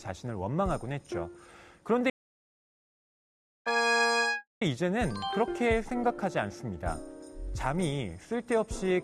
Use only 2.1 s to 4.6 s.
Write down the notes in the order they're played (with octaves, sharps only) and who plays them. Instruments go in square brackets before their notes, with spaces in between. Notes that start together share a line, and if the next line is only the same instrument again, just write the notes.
[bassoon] A#3 [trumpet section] G#5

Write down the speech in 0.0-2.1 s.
자신을 원망하곤 했죠. 그런데